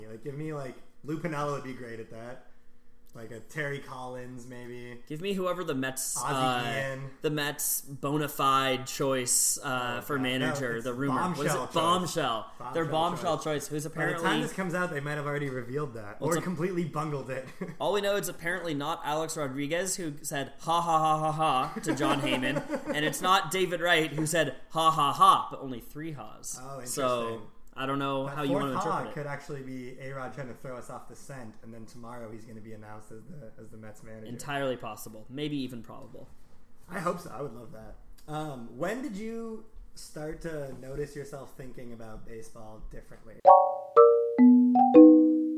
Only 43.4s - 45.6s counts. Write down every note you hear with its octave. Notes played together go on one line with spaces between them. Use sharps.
C#5 D5 F#5 G5 A#5 C#6
A#4 D5 D6 E6
B3
F#5 G5
D#4 B4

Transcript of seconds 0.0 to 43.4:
Like, give me like Lou Piniella would be great at that. Like a Terry Collins, maybe. Give me whoever the Mets, uh, the Mets bona fide choice uh, for God. manager. No, the rumor what is bombshell it? choice. Bombshell. Their Bombshell bombshell choice. choice. Who's By the time this comes out, they might have already revealed that, Well, or a- completely bungled it. all we know is apparently not Alex Rodriguez who said ha ha ha ha ha to Jon Heyman, and it's not David Wright who said ha ha ha, but only three ha's. Oh, So interesting. I don't know That how you want to interpret it. could actually be A Rod trying to throw us off the scent, and then tomorrow he's going to be announced as the as the Mets manager. Entirely possible, maybe even probable. I hope so. I would love that. Um, when did you start to notice yourself thinking about baseball differently?